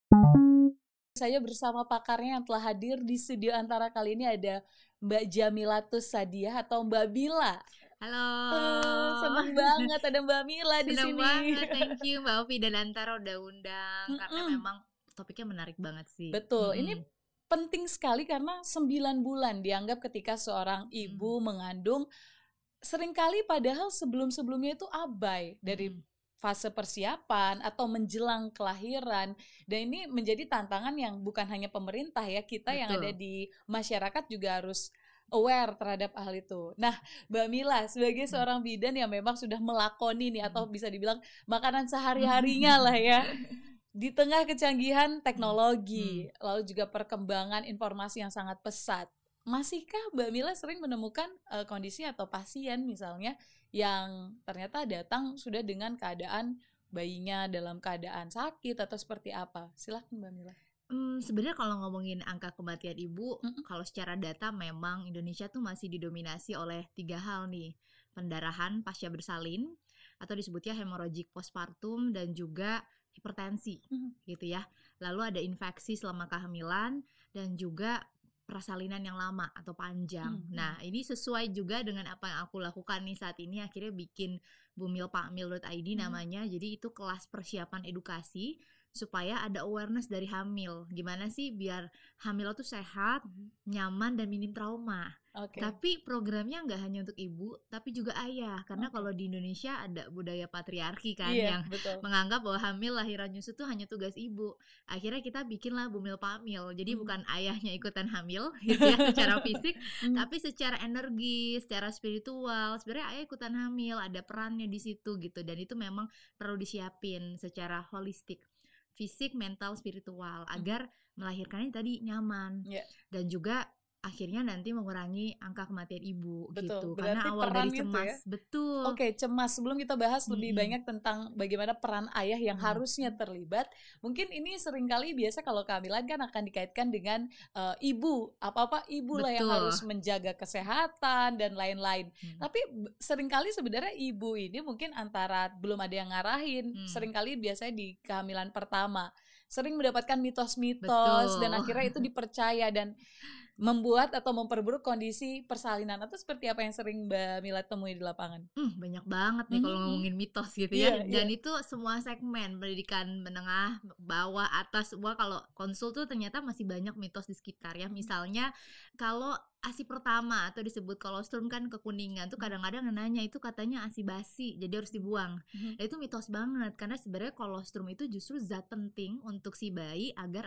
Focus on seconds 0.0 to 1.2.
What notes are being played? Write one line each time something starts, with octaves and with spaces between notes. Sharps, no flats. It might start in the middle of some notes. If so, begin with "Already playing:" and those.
G#3
D3
C#4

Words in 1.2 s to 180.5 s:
saja bersama pakarnya yang telah hadir di studio antara kali ini ada Mbak Jamilatus Sadia atau Mbak Bila. Halo. Uh, senang banget ada Mbak Mila di Senang sini. banget, thank you Mbak Ovi dan Antara udah undang mm -mm. karena memang topiknya menarik banget sih. Betul. Mm. Ini penting sekali karena 9 bulan dianggap ketika seorang ibu mm. mengandung sering kali padahal sebelum-sebelumnya itu abai dari mm fase persiapan atau menjelang kelahiran dan ini menjadi tantangan yang bukan hanya pemerintah ya kita Betul. yang ada di masyarakat juga harus aware terhadap hal itu. Nah, Mbak Mila sebagai hmm. seorang bidan yang memang sudah melakoni nih atau hmm. bisa dibilang makanan sehari-harinya lah ya. Di tengah kecanggihan teknologi, hmm. lalu juga perkembangan informasi yang sangat pesat masihkah Mbak Mila sering menemukan uh, kondisi atau pasien misalnya yang ternyata datang sudah dengan keadaan bayinya dalam keadaan sakit atau seperti apa? Silahkan Mbak Mila. Hmm, sebenarnya kalau ngomongin angka kematian ibu, mm -hmm. kalau secara data memang Indonesia tuh masih didominasi oleh tiga hal nih, pendarahan pasca bersalin atau disebutnya hemoragik postpartum dan juga hipertensi, mm -hmm. gitu ya. Lalu ada infeksi selama kehamilan dan juga persalinan yang lama atau panjang. Hmm. Nah, ini sesuai juga dengan apa yang aku lakukan nih saat ini akhirnya bikin bumilpakmil.id hmm. namanya. Jadi itu kelas persiapan edukasi supaya ada awareness dari hamil. Gimana sih biar hamil itu sehat, hmm. nyaman dan minim trauma. Okay. Tapi programnya nggak hanya untuk ibu, tapi juga ayah. Karena okay. kalau di Indonesia ada budaya patriarki kan yeah, yang betul. menganggap bahwa hamil lahiran nyusu itu hanya tugas ibu. Akhirnya kita bikinlah bumil pamil. Jadi hmm. bukan ayahnya ikutan hamil gitu ya secara fisik, hmm. tapi secara energi, secara spiritual. Sebenarnya ayah ikutan hamil, ada perannya di situ gitu. Dan itu memang perlu disiapin secara holistik fisik, mental, spiritual agar melahirkannya tadi nyaman yeah. dan juga akhirnya nanti mengurangi angka kematian ibu betul, gitu karena awal dari cemas ya? betul oke okay, cemas sebelum kita bahas hmm. lebih banyak tentang bagaimana peran ayah yang hmm. harusnya terlibat mungkin ini sering kali biasa kalau kehamilan kan akan dikaitkan dengan uh, ibu apa apa ibu lah yang harus menjaga kesehatan dan lain-lain hmm. tapi sering kali sebenarnya ibu ini mungkin antara belum ada yang ngarahin hmm. sering kali biasanya di kehamilan pertama sering mendapatkan mitos-mitos dan akhirnya itu dipercaya dan membuat atau memperburuk kondisi persalinan atau seperti apa yang sering Mbak Mila temui di lapangan? Hmm, banyak banget nih mm -hmm. kalau ngomongin mitos gitu ya. Yeah, Dan yeah. itu semua segmen pendidikan menengah, bawah, atas, semua kalau konsul tuh ternyata masih banyak mitos di sekitar ya. Misalnya kalau ASI pertama atau disebut kolostrum kan kekuningan tuh kadang-kadang nanya itu katanya ASI basi jadi harus dibuang. Mm-hmm. Nah, itu mitos banget karena sebenarnya kolostrum itu justru zat penting untuk si bayi agar